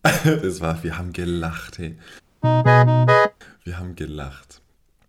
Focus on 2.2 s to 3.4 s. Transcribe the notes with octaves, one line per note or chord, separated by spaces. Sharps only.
B2 D#4
B2 G#4 B4 D#5 G#5
D#4
G#4 B4 D#5 G#5